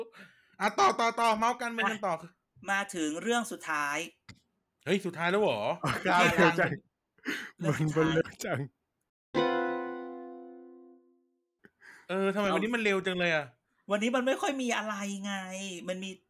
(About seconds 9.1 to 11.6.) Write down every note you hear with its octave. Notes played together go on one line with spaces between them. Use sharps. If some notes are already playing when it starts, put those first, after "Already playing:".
C4 F4 B4 F#5